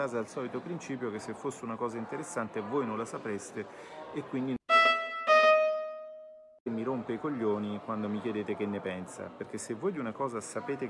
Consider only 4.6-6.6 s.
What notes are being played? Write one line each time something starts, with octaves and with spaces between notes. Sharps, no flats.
E5
D#5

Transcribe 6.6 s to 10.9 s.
mi rompe i coglioni quando mi chiedete che ne pensa, perché se voi di una cosa sapete